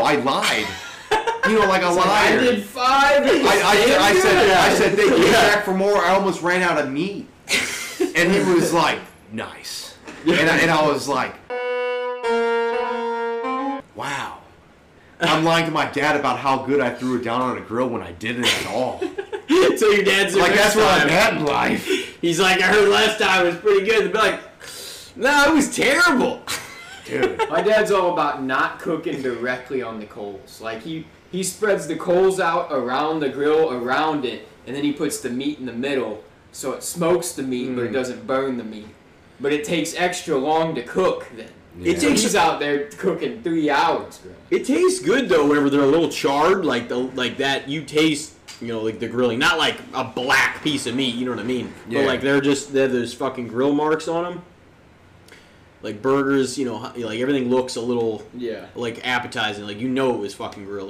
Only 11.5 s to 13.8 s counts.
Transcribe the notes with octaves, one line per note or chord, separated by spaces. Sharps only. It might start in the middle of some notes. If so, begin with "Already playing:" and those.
Already playing: B3
A#3
B3
A#3
C4
C#4